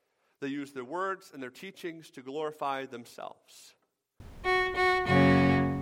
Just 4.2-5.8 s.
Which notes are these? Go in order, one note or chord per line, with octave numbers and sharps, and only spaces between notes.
F#4
F#4
F#2 C#3 F#3 A#3 C#4 F#4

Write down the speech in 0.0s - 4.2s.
they use their words and their teachings to glorify themselves.